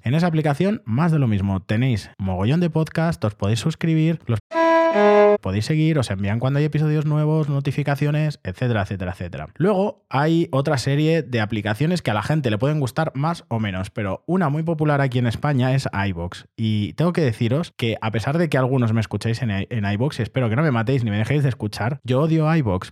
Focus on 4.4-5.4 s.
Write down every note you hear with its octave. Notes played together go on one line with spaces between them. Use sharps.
E4
G#3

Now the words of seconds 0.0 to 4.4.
En esa aplicación, más de lo mismo, tenéis mogollón de podcast, os podéis suscribir, los